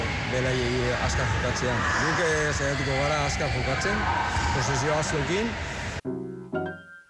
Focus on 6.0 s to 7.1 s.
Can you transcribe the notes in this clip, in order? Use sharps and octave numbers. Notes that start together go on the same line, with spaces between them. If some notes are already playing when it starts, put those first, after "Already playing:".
C2 F#3
F#2 E3 F#3 D#5 F#5 F6
G6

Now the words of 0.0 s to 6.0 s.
belai askar jokatzea. Duke zaiatuko gara askar jokatzen, posesio askoekin,